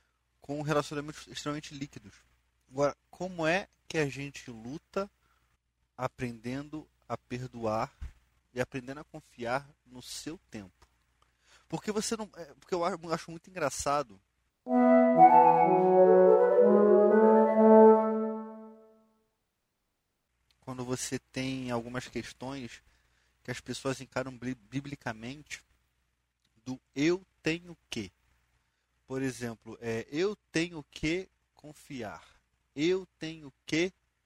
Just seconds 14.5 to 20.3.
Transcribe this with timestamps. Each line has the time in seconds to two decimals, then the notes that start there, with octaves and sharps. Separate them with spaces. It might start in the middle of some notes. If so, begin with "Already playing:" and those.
14.69 B3 E5
15.17 E3 F#5
15.29 A5
15.41 G#5
15.53 F#5
15.65 F#3
15.97 C#5
16.05 A4
16.13 B4
16.25 A4
16.37 B4
16.49 D5
16.61 G#3 B4
16.68 F#4
16.73 G#4
16.85 F#4
16.97 G#4
17.09 A3 B4
17.21 C#5
17.33 D5
17.45 E5
17.57 A3 E5
17.69 D5
17.81 A4
17.93 A4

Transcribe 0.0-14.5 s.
com relacionamentos extremamente líquidos. Agora, como é que a gente luta aprendendo a perdoar e aprendendo a confiar no seu tempo. Porque você não, é, porque eu acho muito engraçado